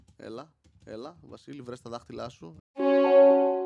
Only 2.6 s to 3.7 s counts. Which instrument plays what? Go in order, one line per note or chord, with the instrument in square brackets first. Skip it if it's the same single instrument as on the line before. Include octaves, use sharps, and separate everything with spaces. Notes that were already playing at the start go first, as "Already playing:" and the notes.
[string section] C#4 [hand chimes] F#4
[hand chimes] C#5 F#5 A5
F#4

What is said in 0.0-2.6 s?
Έλα, έλα, Βασίλη, βρες τα δάχτυλά σου.